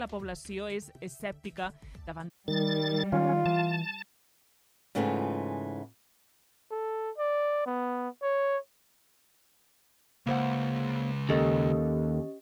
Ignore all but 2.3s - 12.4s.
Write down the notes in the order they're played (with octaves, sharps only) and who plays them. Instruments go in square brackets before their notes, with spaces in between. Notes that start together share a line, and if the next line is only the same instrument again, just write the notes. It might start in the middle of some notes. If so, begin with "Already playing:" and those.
[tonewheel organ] D#3 A6 [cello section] G3
[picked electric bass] D#3 [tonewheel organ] C#4 [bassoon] F4
[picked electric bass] E3 [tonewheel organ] A5
[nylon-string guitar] G#2 C#3 E3 A3 C4 F4
[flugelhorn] A4
D5
B3
C#5
[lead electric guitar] C#2 [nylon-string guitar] A#3 C5 F#5
[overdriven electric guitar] D#2 [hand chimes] C#4 G4 D#5 [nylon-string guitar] A4 A#4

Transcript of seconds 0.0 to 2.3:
la població és escèptica davant